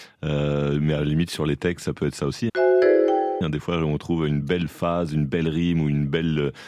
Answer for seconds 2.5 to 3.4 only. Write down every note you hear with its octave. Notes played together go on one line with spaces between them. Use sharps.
F#4 C5 E5 G#5
E4 G#4 A4 B4 C5 D5
G5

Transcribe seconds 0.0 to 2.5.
Euh, mais à la limite sur les textes, ça peut être ça aussi.